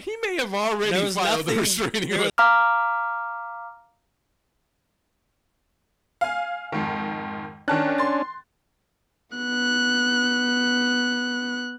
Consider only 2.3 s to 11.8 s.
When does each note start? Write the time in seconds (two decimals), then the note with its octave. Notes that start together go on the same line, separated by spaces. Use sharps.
2.38 F5 A#5 D6 F6
6.21 F5 G#5
6.72 F2 G#2 D#3
7.68 D#3 C#4 D4 A5 F#6
7.98 C6 A6
9.36 B3 F#6